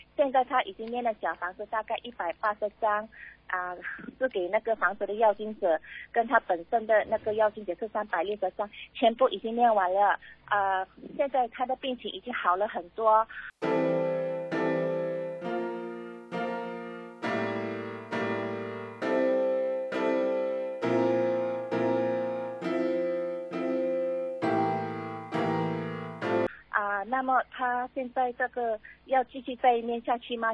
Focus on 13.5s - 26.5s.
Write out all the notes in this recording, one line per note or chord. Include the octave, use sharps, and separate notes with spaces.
E3 G3 C4 E4 A4
E3 G3 C4 E4 A4
F3 A#3 F4
F3 A#3 F4
A2 G3 A#3 E4 A#4
A2 G3 A#3 E4 A#4
G3 C4 E4 A4
G3 C4 E4 A4
A#2 F3 C4 E4 A#4
A#2 F3 C4 E4 A#4
F3 C4 E4
F3 C4 E4
A2 E3 A#3 E4 G4
A2 E3 A#3 E4 G4
A2 G3 C4 F4 A4